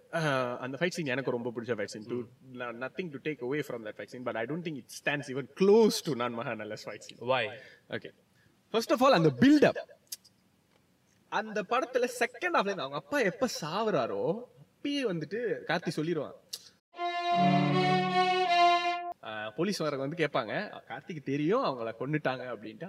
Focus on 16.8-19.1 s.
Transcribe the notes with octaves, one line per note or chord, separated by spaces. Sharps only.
F4
D3 F#3
F#4
F#4
F4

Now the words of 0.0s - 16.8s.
uh, அந்த ஃபைட் சீன் எனக்கு ரொம்ப பிடிச்ச fight scene to nothing to take away from that fight scene but I don't think it stands even close to நான் மகாநல்லஸ் fight scene why okay first of all அந்த buildup அந்த படத்துல second ஹாஃப்ல அவங்க அப்பா எப்ப சாவுறாரோ அப்பயே வந்துட்டு கார்த்தி சொல்லிடுவான்